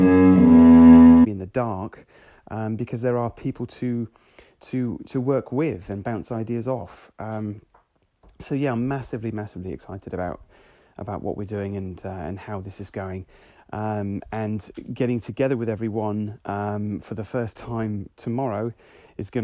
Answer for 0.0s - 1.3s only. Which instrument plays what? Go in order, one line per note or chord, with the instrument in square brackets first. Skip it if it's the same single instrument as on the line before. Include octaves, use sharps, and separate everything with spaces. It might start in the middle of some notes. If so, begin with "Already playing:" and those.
Already playing: [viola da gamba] F#2
E2